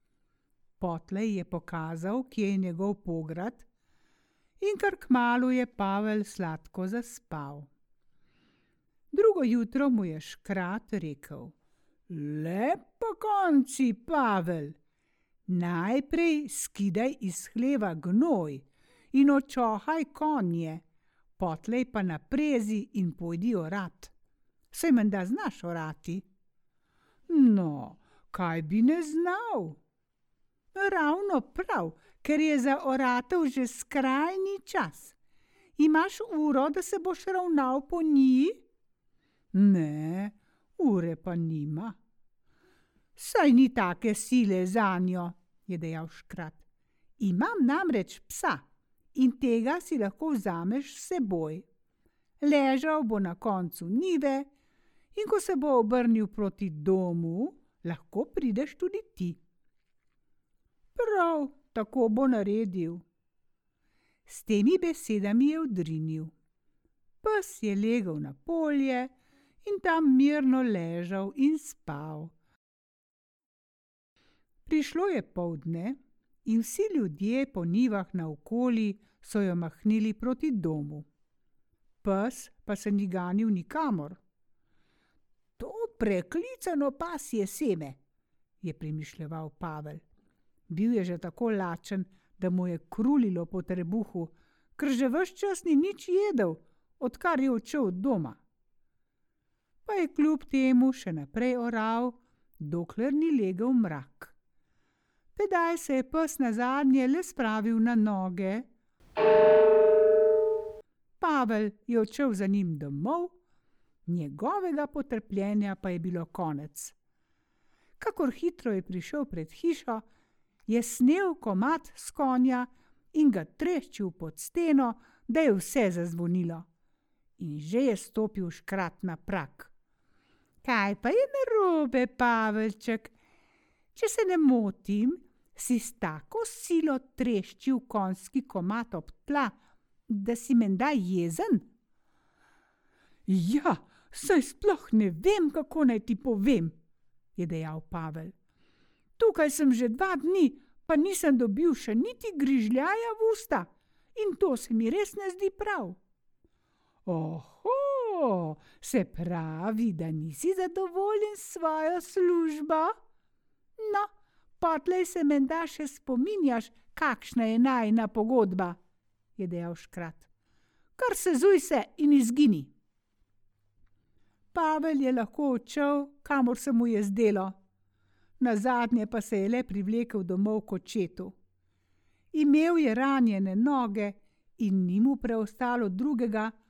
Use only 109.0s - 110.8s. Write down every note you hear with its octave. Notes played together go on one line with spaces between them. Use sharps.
G#4 A4 D#5 A5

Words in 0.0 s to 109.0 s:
Potlej je pokazal, kje je njegov pograd, in kar kmalo je Pavel sladko zaspal. Drugo jutro mu je škrat rekel: Lepo konci, Pavel, najprej skidaj iz hleva gnoj in očohaj konje, potlej pa na prezi in pojdi orat. Sej menda znaš orati? No, kaj bi ne znal? Ravno prav, ker je za oratelj že skrajni čas. Imaš uro, da se boš ravnal po njih? Ne, ure pa nima. Saj ni take sile za njo, je dejal škrat. Imam namreč psa in tega si lahko vzameš s seboj. Ležal bo na koncu nive, in ko se bo obrnil proti domu, lahko prideš tudi ti. Prav, tako bo naredil. S temi besedami je odrinil. Pes je legel na polje in tam mirno ležal in spal. Prišlo je povdne in vsi ljudje po nivah naokoli so jo mahnili proti domu. Pes pa se ni ganil nikamor. preklicano pasje seme, je premišljal Pavel. Bil je že tako lačen, da mu je krulilo po trebuhu, ker že vse čas ni nič jedel, odkar je odšel od doma. Pa je kljub temu še naprej oral, dokler ni legel mrak. Tedaj se je pes na zadnje le spravil na noge,